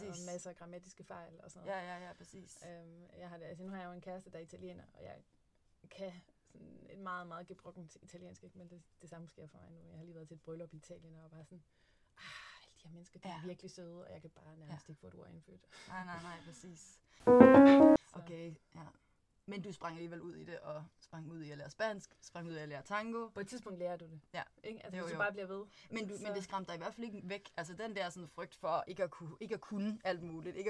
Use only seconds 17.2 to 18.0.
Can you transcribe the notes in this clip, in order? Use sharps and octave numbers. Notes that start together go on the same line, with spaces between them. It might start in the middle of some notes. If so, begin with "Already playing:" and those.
B3
C4
C#4
D#4